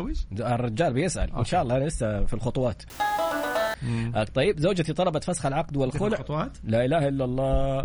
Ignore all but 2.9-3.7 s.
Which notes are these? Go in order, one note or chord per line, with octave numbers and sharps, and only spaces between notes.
G#4
E4
D4
B3
A3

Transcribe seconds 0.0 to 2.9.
متزوج؟ الرجال بيسأل. إن شاء الله لسه في الخطوات.